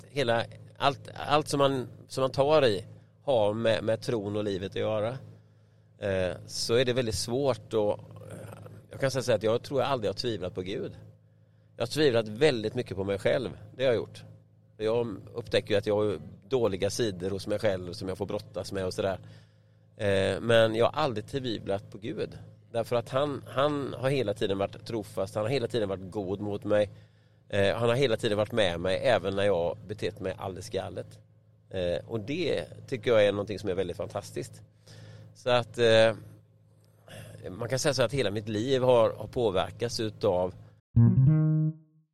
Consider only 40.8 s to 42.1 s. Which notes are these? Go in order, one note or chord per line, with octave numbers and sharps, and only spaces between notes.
A#2
F#3
C3
D#3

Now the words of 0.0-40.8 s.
Hela, allt, allt som, man, som man tar i har med, med tron och livet att göra. Eh, så är det väldigt svårt och eh, jag kan säga att jag tror jag aldrig har tvivlat på Gud. Jag har tvivlat väldigt mycket på mig själv. Det har jag gjort. Jag upptäcker ju att jag har dåliga sidor hos mig själv som jag får brottas med och sådär. Eh, men jag har aldrig tvivlat på Gud. Därför att han, han har hela tiden varit trofast, han har hela tiden varit god mot mig. Eh, han har hela tiden varit med mig även när jag betett mig alldeles galet. Eh, och det tycker jag är någonting som är väldigt fantastiskt. Så att man kan säga så att hela mitt liv har, har påverkats utav